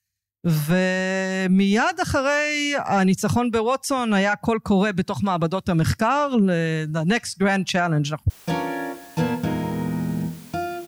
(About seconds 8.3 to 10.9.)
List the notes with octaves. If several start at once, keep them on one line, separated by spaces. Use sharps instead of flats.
C#4 D4 F4 A#4 C#5 D5
A#2 F3 A#3 B3 D5 A5
E2 A#2 G#3 D#4 A#4
F4